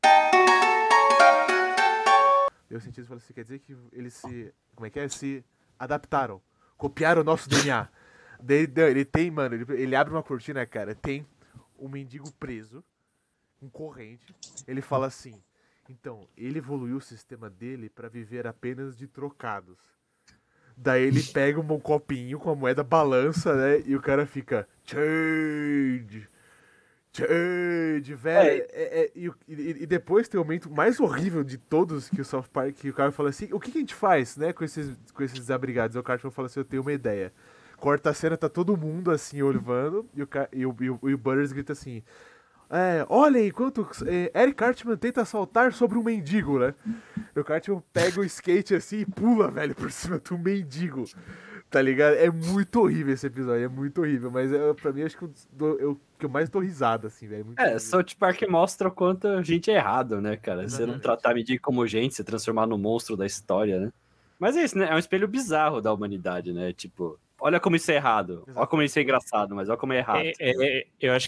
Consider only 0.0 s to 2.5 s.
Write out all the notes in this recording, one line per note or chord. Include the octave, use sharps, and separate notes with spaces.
D#4 G5 A5
F#4
G#5 A#5
A4
C#5 G#5 A#5
G#5
D#4 F5 G5
F#4 F#5 G#5
A4 G5 A5
C#5 G5 A5